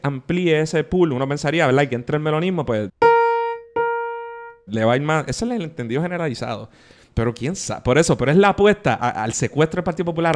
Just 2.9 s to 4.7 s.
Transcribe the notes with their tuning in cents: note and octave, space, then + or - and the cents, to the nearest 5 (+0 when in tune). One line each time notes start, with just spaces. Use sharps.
A#4 -5
A#4 +5